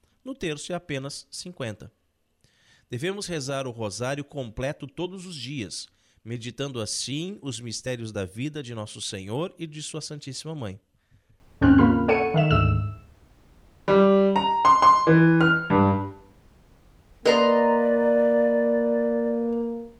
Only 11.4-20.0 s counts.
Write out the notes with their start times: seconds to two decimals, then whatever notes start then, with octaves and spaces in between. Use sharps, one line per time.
11.61 D#2 G#2 C4 C#4 F6 F#6
11.78 C#3 A#3 F4 B5 F6
12.08 A4 C#5 F#5 C#7 D#7
12.34 D#3 E5 E7
12.51 D2 G#2 E6 E7
13.88 G3
14.36 A#5
14.65 C6
14.82 C6
15.07 E3
15.41 F6
15.70 G2
17.26 A#3 B4 D5 D#5 A#5 C6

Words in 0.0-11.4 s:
no terço é apenas 50. Devemos rezar o rosário completo todos os dias, meditando assim os mistérios da vida de nosso Senhor e de Sua Santíssima Mãe.